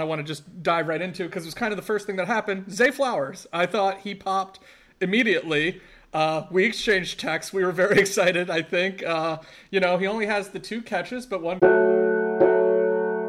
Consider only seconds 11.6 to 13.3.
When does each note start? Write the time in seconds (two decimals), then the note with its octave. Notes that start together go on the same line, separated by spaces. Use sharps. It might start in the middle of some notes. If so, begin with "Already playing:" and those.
11.62 F#3 A3 F#4
12.40 F#3 A3 F#4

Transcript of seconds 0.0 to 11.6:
I want to just dive right into because it was kind of the first thing that happened. Zay Flowers. I thought he popped immediately. Uh, we exchanged texts. We were very excited. I think. Uh, you know, he only has the two catches, but one